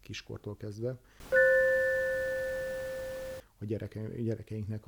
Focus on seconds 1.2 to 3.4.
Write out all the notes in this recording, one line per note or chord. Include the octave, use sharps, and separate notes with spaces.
C5 F#6 A6